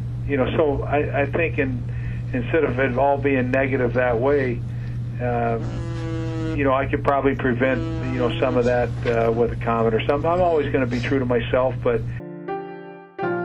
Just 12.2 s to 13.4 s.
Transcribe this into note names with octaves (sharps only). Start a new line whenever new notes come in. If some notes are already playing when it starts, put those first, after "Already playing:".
Already playing: D3 F3
G4
G4
A#2 F3 F4